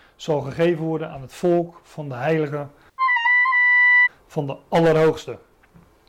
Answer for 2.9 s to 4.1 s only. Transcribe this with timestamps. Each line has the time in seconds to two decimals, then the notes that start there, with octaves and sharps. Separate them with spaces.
2.99 C6
3.08 B5
3.16 A#5
3.25 B5
3.45 C6
3.52 B5